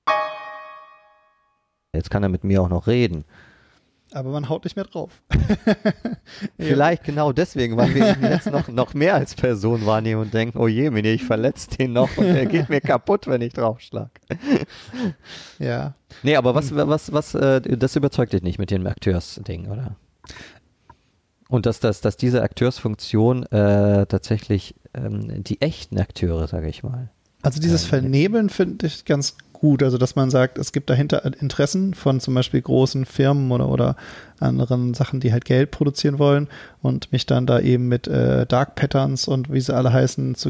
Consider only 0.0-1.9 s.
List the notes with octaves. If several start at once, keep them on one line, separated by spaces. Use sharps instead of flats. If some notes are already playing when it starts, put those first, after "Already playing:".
D#5 G#5 C#6 D6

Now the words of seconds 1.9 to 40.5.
Jetzt kann er mit mir auch noch reden. Aber man haut nicht mehr drauf. Vielleicht genau deswegen, weil wir ihn jetzt noch, noch mehr als Person wahrnehmen und denken, oh je, Mini, ich verletze den noch und er geht mir kaputt, wenn ich draufschlag. Ja. Nee, aber was, was, was, äh, das überzeugt dich nicht mit dem Akteursding, oder? Und dass, dass, dass diese Akteursfunktion äh, tatsächlich ähm, die echten Akteure, sage ich mal. Also dieses Ähm, Vernebeln finde ich ganz gut. Also dass man sagt, es gibt dahinter Interessen von zum Beispiel großen Firmen oder, oder anderen Sachen, die halt Geld produzieren wollen und mich dann da eben mit äh, Dark Patterns und wie sie alle heißen zu